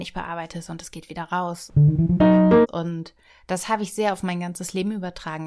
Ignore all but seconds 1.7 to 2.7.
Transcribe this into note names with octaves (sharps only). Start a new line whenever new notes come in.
D3
D#3
E3
F3
F#3 D#4
A#3